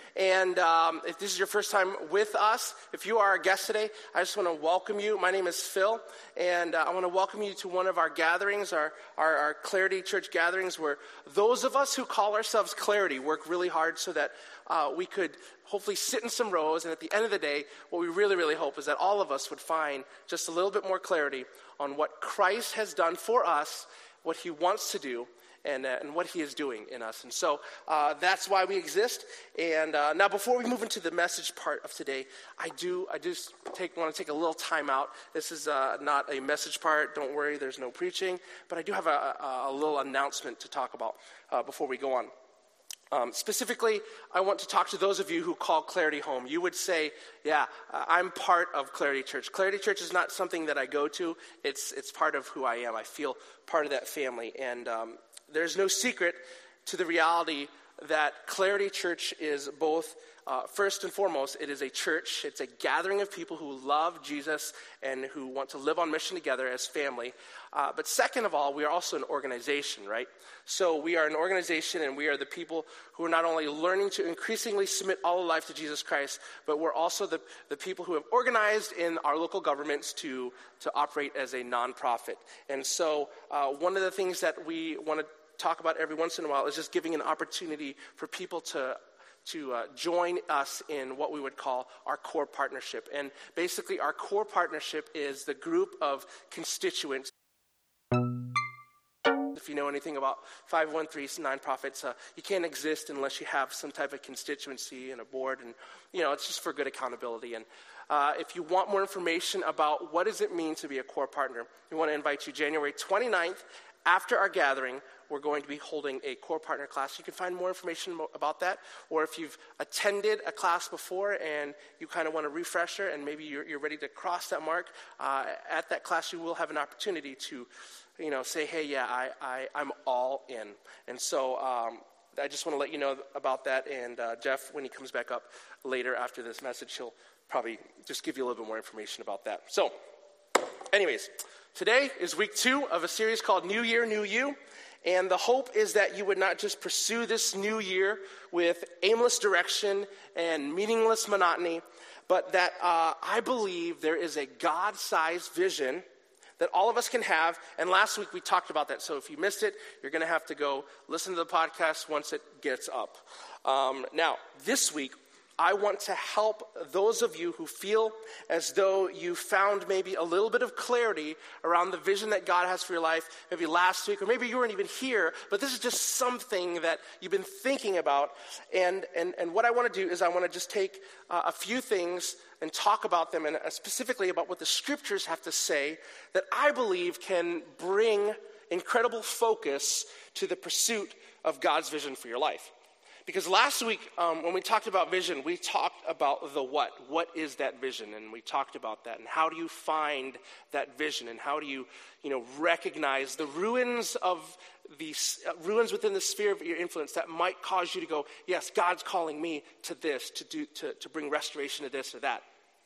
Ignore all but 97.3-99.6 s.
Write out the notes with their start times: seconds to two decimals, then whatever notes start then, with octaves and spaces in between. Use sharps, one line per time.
98.12 B2 E6
98.56 D6 C7
99.25 C#4 A#4 D5 F#5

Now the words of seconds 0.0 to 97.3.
And um, if this is your first time with us, if you are a guest today, I just want to welcome you. My name is Phil, and uh, I want to welcome you to one of our gatherings, our, our, our Clarity Church gatherings, where those of us who call ourselves Clarity work really hard so that uh, we could hopefully sit in some rows. And at the end of the day, what we really, really hope is that all of us would find just a little bit more clarity on what Christ has done for us, what he wants to do, and, uh, and what he is doing in us. And so uh, that's why we exist. And uh, now, before we move into the message part of today, I do I just take, want to take a little time out. This is uh, not a message part. Don't worry, there's no preaching. But I do have a, a, a little announcement to talk about uh, before we go on. Um, specifically, I want to talk to those of you who call Clarity home. You would say, Yeah, I'm part of Clarity Church. Clarity Church is not something that I go to, it's, it's part of who I am. I feel part of that family. And um, there's no secret to the reality that Clarity Church is both, uh, first and foremost, it is a church. It's a gathering of people who love Jesus and who want to live on mission together as family. Uh, but second of all, we are also an organization, right? So we are an organization and we are the people who are not only learning to increasingly submit all of life to Jesus Christ, but we're also the, the people who have organized in our local governments to, to operate as a nonprofit. And so uh, one of the things that we want to talk about every once in a while is just giving an opportunity for people to to uh, join us in what we would call our core partnership. And basically, our core partnership is the group of constituents.